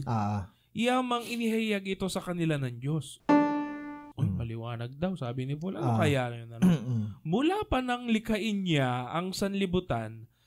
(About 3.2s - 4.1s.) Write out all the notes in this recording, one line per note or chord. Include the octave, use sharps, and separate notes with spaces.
D4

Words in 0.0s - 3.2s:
Ah, Iyamang inihayag ito sa kanila ng Diyos.